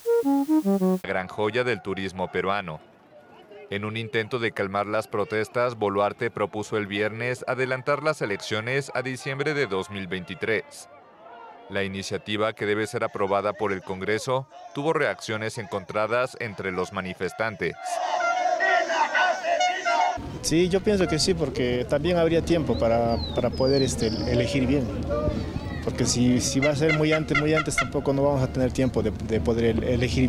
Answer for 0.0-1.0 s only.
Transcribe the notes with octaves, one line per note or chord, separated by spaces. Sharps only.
A#4
C#4
D#4
G3
F#3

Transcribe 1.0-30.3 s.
gran joya del turismo peruano. En un intento de calmar las protestas, Boluarte propuso el viernes adelantar las elecciones a diciembre de 2023. La iniciativa, que debe ser aprobada por el Congreso, tuvo reacciones encontradas entre los manifestantes. Sí, yo pienso que sí, porque también habría tiempo para, para poder este, elegir bien. Porque si, si, va a ser muy antes, muy antes, tampoco no vamos a tener tiempo de, de poder elegir